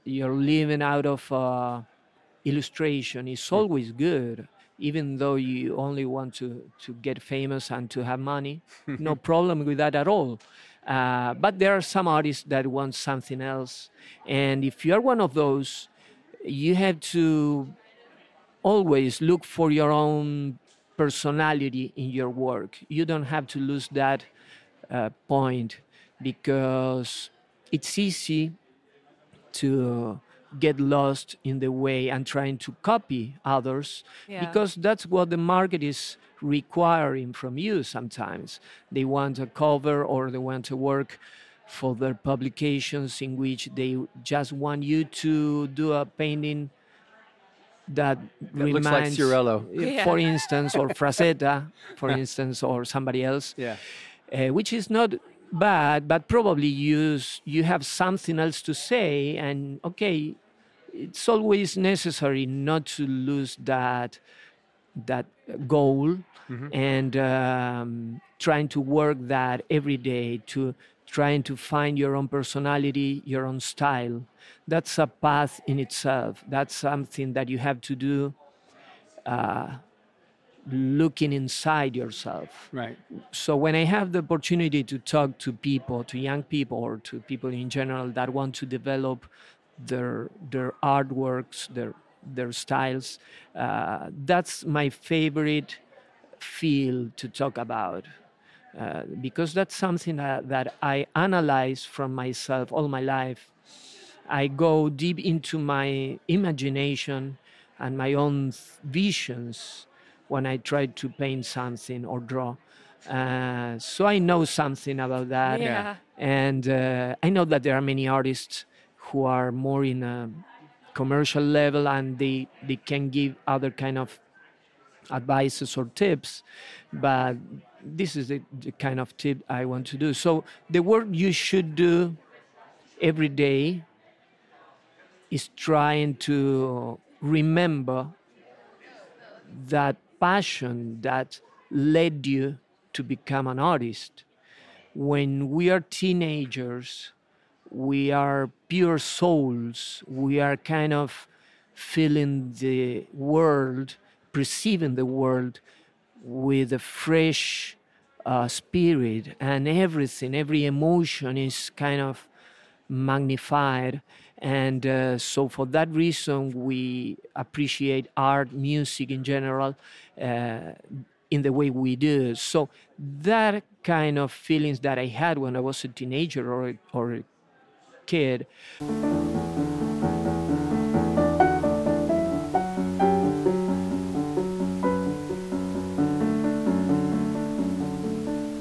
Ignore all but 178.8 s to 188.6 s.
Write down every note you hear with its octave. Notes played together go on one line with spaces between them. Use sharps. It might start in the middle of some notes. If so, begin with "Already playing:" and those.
Already playing: D3
A3
D4 D5
E2
E2
D3
A3
E2
E2
D3
A3
E2
E2 D4 D5
D3 F#4 F#5
A3 D4 D5
E2 D4 D5
F#2 E4 E5
D3
F#3 F#4 F#5
F#2
F#2 G4 G5
D3
F#3
F#2
F#2
D3
F#3
F#2
F#2 B4 B5
D3
F#3
F#2
F#2
D3
A3
D4
F#2
D3
A3
D4
F#2
D3
A3
D4